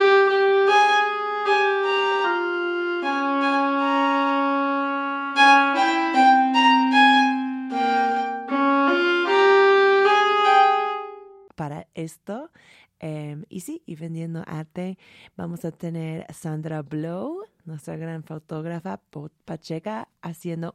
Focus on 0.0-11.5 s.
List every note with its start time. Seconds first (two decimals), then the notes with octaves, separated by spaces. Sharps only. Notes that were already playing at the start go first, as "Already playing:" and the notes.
Already playing: G4
0.29 G4
0.68 G#4 G#5
1.46 G4 G#5
1.85 A#5
2.24 F4
3.02 C#4 G#5
3.42 G#5
3.81 A#5
5.36 C#4 G#5
5.76 E4 G5
6.14 C4 G5
6.54 A#5
6.92 G#5
7.71 A#3 G5
8.49 C#4
8.88 F4
9.27 G4 A#5
10.05 G#4 G#5
10.44 G5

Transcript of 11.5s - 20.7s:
para esto. Em, y sí, y vendiendo arte, vamos a tener Sandra Blow, nuestra gran fotógrafa pacheca, haciendo